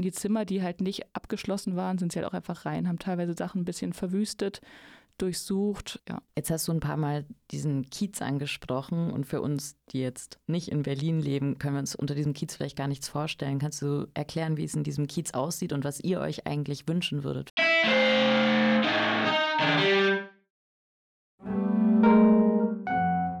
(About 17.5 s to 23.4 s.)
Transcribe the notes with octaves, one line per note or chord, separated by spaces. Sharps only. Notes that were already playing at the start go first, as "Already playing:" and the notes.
E4
A3 C5
A2 D#4
D#4
D#3 D4
G3
G3 A3 B3
G#3 A#4
F2 F#5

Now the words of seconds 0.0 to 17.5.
die Zimmer, die halt nicht abgeschlossen waren, sind sie halt auch einfach rein, haben teilweise Sachen ein bisschen verwüstet, durchsucht. Ja. Jetzt hast du ein paar Mal diesen Kiez angesprochen und für uns, die jetzt nicht in Berlin leben, können wir uns unter diesem Kiez vielleicht gar nichts vorstellen. Kannst du erklären, wie es in diesem Kiez aussieht und was ihr euch eigentlich wünschen würdet